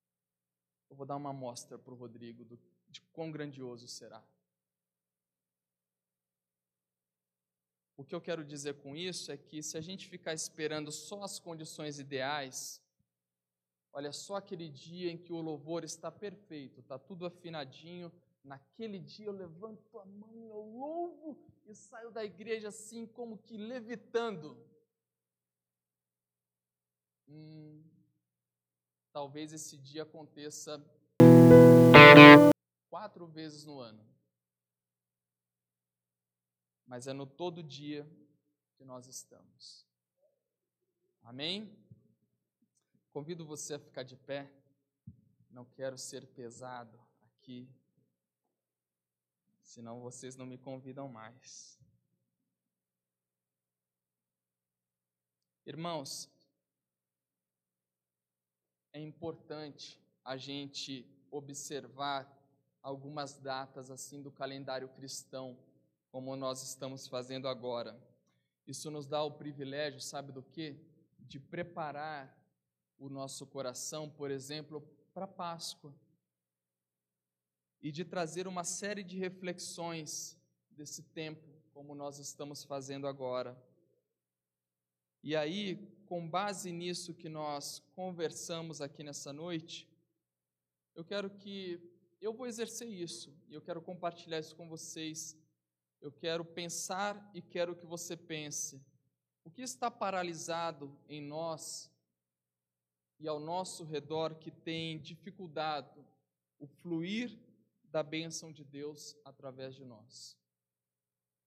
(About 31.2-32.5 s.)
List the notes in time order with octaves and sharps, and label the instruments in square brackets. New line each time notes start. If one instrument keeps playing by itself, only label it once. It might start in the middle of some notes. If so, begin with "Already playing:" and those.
Already playing: [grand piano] B2 E3
B4
[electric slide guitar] D3 [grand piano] D4
[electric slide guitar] D3